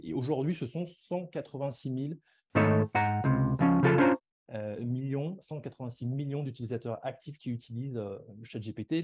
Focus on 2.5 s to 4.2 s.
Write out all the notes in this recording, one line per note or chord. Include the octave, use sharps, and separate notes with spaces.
G#2 D#3 A3 D#4 A4 C#5
G#2 F#5 A#5
C#2 C3
C#2 F3 C#4
C#3 F3 F4 A4 D5 A5
C#4 D4 F4 C5 A#5 C6